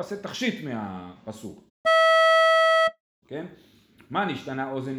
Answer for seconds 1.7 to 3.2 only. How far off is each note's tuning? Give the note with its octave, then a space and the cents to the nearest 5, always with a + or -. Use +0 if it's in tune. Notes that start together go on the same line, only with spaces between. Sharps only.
E5 -25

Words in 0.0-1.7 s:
עושה תכשיט מהפסוק,